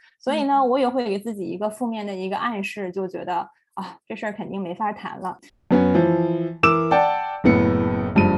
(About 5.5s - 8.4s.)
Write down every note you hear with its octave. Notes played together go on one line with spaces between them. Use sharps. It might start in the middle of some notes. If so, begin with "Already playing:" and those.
F#2 B3 C#4
E3 F3
E3 A#4 D6 E6 E7
D5 F#5 G5 A5
F#1 A2 B3 C#7
F#1 G2 F3 D#7